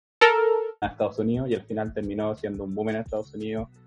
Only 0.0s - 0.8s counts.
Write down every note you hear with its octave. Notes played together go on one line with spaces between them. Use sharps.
A4 A#4